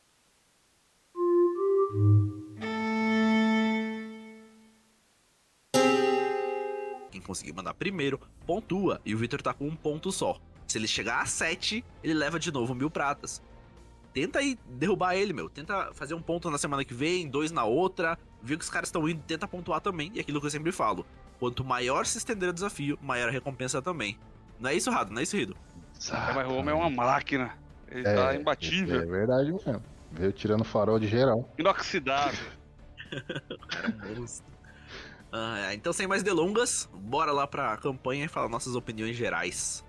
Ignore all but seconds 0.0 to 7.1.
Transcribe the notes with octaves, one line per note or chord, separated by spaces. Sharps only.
F4
G4
G#2
A3 A4
C4 G4 G#4